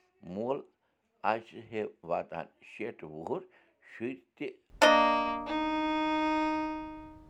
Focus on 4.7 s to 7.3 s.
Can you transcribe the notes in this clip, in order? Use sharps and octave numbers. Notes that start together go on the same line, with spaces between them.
A#3 D4 D#5
D#4